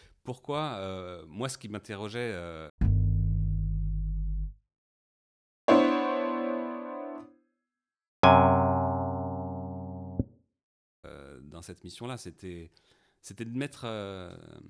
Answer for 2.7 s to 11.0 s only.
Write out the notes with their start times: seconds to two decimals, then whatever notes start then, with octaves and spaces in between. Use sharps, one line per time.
2.81 G1 D#3
5.68 B3 D4 E4 C5 C#5
8.23 F#2 C3 G#5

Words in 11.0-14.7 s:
dans cette mission là c'était c'était de mettre